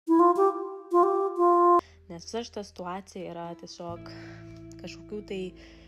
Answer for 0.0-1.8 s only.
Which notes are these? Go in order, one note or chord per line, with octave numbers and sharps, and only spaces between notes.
E4
F4
G4
F4
G4
F4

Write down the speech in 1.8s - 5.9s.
Nes visa šita situacija yra tiesiog kažkokių tai